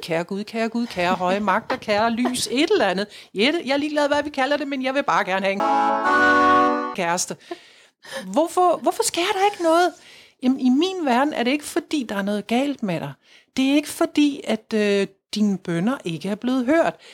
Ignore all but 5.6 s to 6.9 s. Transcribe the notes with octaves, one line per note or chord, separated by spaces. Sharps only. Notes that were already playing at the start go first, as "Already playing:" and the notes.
Already playing: A3 C#4 E4
B3 D4 F#4 F#5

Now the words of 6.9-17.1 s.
kæreste. Hvorfor, hvorfor sker der ikke noget? Jamen, I min verden er det ikke fordi, der er noget galt med dig. Det er ikke fordi, at øh, dine bønder ikke er blevet hørt.